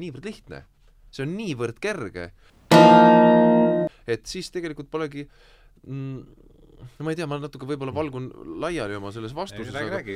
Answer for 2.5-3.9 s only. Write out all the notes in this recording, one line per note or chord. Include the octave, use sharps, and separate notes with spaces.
E3 F3 A#3 D#4